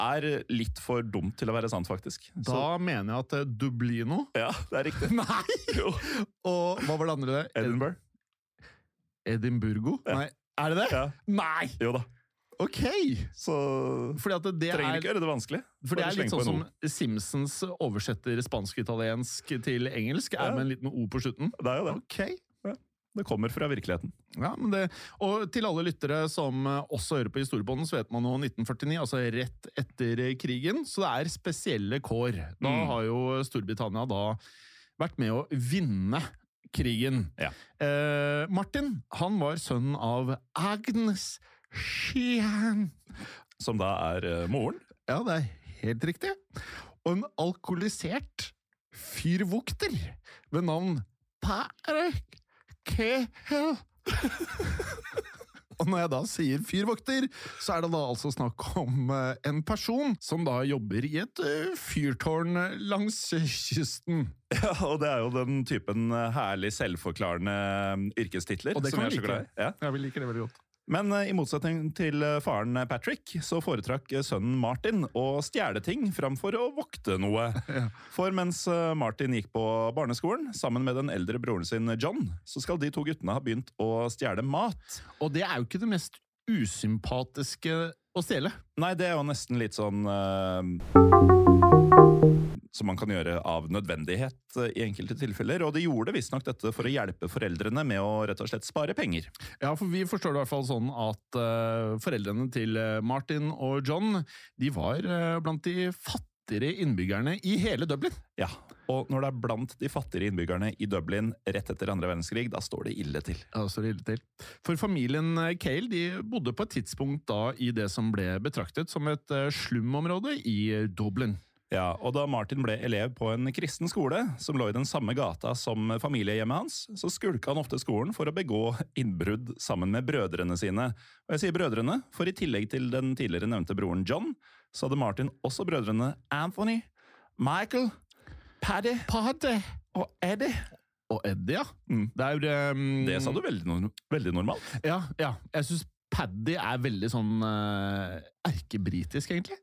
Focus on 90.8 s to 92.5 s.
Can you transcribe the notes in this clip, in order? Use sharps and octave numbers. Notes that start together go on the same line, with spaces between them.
F#2 G4 A4
F4 G4
F#2
F#4
F#2 F4
F4
D#3 F#4
F#4
D#3 F4 G4
D#3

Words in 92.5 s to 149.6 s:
som man kan gjøre av nødvendighet uh, i enkelte tilfeller. Og de gjorde visstnok dette for å hjelpe foreldrene med å rett og slett spare penger. Ja, for vi forstår det i hvert fall sånn at uh, foreldrene til Martin og John, de var blant de fattigere innbyggerne i hele Dublin. Ja, Og når det er blant de fattigere innbyggerne i Dublin rett etter andre verdenskrig, da står det ille til. Ja, det står ille til. For familien eh, Cale de bodde på et tidspunkt da i det som ble betraktet som et eh, slumområde i Dublin. Ja, og Da Martin ble elev på en kristen skole som lå i den samme gata som familiehjemmet hans, så skulka han ofte skolen for å begå innbrudd sammen med brødrene sine. Og jeg sier brødrene, for i tillegg til den tidligere nevnte broren John, så hadde Martin også brødrene Anthony, Michael, Paddy Paddy og Eddie. og Eddie, ja. Det er um, Det sa du veldig, veldig normalt. Ja, ja. Jeg syns Paddy er veldig sånn uh, erkebritisk, egentlig.